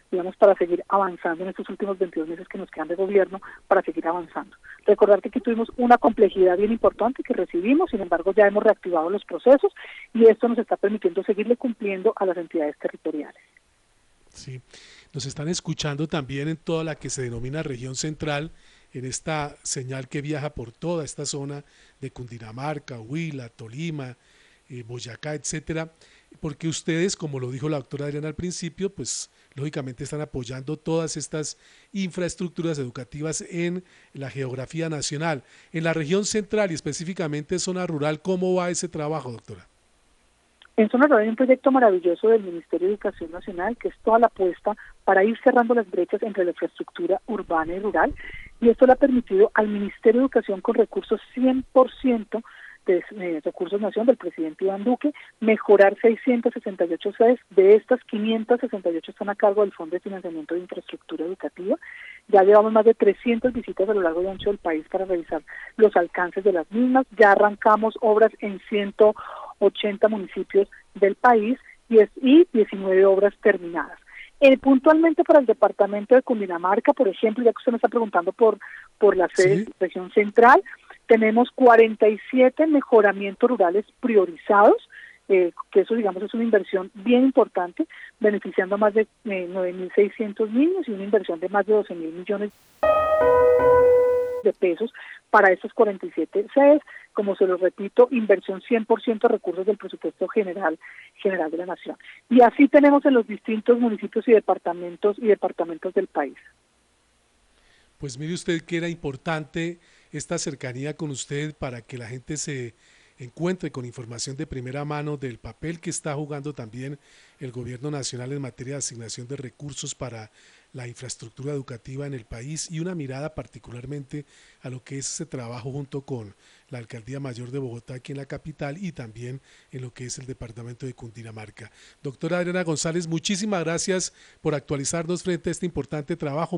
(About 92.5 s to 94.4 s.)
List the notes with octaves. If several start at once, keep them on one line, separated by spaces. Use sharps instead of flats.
D#5
B4
B4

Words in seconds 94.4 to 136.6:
de pesos para estos 47 sedes. Como se lo repito, inversión 100% recursos del presupuesto general general de la nación. Y así tenemos en los distintos municipios y departamentos y departamentos del país. Pues mire usted que era importante esta cercanía con usted para que la gente se encuentre con información de primera mano del papel que está jugando también el gobierno nacional en materia de asignación de recursos para la infraestructura educativa en el país y una mirada particularmente a lo que es ese trabajo junto con la Alcaldía Mayor de Bogotá aquí en la capital y también en lo que es el departamento de Cundinamarca. Doctora Adriana González, muchísimas gracias por actualizarnos frente a este importante trabajo.